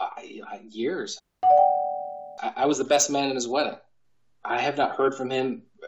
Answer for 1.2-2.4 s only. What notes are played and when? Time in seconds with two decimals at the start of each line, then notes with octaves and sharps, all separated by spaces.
1.43 F#5
1.50 D5
1.57 G5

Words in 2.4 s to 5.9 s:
I, I was the best man in his wedding. I have not heard from him.